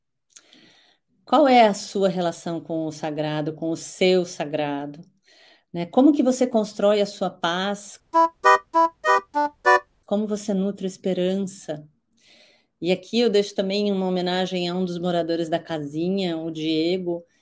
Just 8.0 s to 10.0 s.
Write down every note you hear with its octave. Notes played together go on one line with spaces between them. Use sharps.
E4
G4 B4 D#5
E4
G4 B4 D#5
D4
F#4 B4 D5